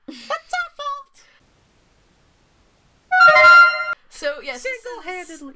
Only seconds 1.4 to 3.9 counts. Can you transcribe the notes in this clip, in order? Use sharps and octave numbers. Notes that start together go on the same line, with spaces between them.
F#5
F6
D#5
C6
F6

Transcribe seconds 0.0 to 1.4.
That's our fault.